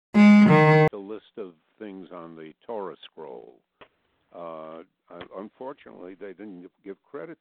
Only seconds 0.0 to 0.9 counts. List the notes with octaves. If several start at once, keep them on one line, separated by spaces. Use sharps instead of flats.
G#3
D#3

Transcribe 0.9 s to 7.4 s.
the list of things on the Torah scroll. Uh, unfortunately, they didn't give credit